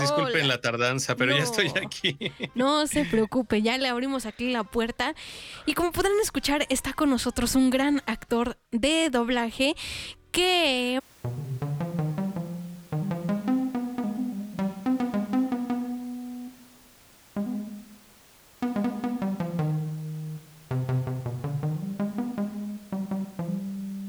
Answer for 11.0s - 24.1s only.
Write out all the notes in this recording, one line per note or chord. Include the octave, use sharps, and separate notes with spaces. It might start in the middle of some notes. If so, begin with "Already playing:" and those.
B2
D3
C3
D3
F3
D#3
G3
F3
D#3
G3
F3
G#3
C4
B3
B3
G#3
C4
B3
G3
G#3
F3
G3
C4
B3
G#3
C4
B3
B3
G#3
B3
G#3
B3
G#3
B3
G#3
B3
G3
F3
D#3
C3
C3
C3
B2
D3
D#3
F3
G3
G#3
B3
G#3
G3
G3
F3
G3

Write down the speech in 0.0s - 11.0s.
Disculpen Hola. la tardanza, pero ya estoy aquí. no se preocupe, ya le abrimos aquí la puerta. Y como podrán escuchar, está con nosotros un gran actor de doblaje que...